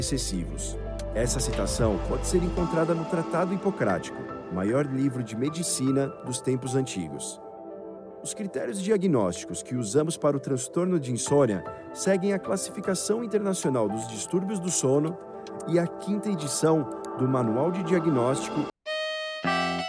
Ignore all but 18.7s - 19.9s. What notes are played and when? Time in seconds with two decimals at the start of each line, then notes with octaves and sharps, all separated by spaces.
18.86 D#5
19.44 F2 G4 E5 F#5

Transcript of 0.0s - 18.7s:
excessivos. Essa citação pode ser encontrada no Tratado Hipocrático, maior livro de medicina dos tempos antigos. Os critérios diagnósticos que usamos para o transtorno de insônia seguem a classificação internacional dos distúrbios do sono, e a quinta edição do Manual de Diagnóstico